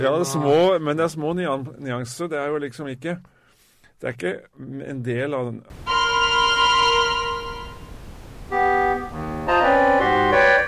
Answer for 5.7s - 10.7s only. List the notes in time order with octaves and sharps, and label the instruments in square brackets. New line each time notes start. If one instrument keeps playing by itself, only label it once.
[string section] A#4 B5 C6 F6
[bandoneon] B3 G4
D#2
F4 C5 D#5 A5 A#5
C4 C#4 B4 D5
G#2 F#4 G4 C6
B4 C#5 D5 G5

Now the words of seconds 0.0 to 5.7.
ja, det er små, men det er små nyan- nyanser. Det er jo liksom ikke Det er ikke en del av